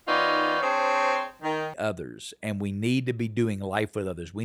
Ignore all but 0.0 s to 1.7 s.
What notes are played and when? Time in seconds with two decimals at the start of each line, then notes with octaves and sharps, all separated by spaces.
0.08 D#3 B3 C#4 D#4 F4 D5
0.61 C4 D4 G#4 C5 C#5
1.42 D#3